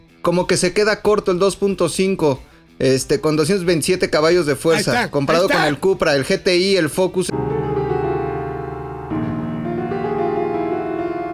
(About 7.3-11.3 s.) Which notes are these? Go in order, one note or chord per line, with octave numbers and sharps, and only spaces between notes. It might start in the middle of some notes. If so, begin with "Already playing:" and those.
Already playing: D2 C3 D#3 G3 F#4 G#4
A4
G#4
G4
F#4
F4
A#1 G#2 D#3
F4
F#4
G4
G#4
F4
F4
E4
F#4
F4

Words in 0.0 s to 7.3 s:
como que se queda corto el 2.5. Este, con 227 caballos de fuerza, está, comparado con el Cupra, el GTI, el Focus